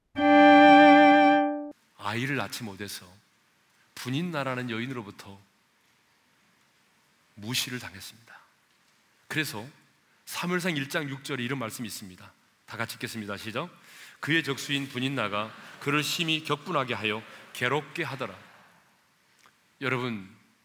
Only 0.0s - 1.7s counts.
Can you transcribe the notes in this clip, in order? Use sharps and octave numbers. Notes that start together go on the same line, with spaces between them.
D4 G5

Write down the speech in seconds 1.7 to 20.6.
아이를 낳지 못해서 분인 나라는 여인으로부터 무시를 당했습니다. 그래서 3월상 1장 6절에 이런 말씀이 있습니다. 다 같이 읽겠습니다. 시작. 그의 적수인 분인나가 그를 심히 격분하게 하여 괴롭게 하더라. 여러분,